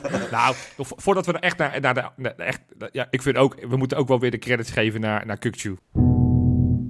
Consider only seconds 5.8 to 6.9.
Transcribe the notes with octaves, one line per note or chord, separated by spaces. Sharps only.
F1 G#2 B2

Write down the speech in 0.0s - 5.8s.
Nou, vo- voordat we er echt naar, naar de... naar de- echt, ja, ik vind ook, we moeten ook wel weer de credits geven naar, naar Kukcu.